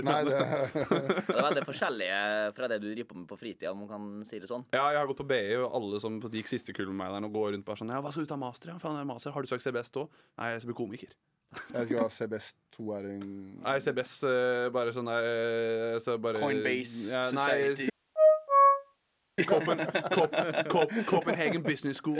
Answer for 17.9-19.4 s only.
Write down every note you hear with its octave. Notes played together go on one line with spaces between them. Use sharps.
D#5
C#5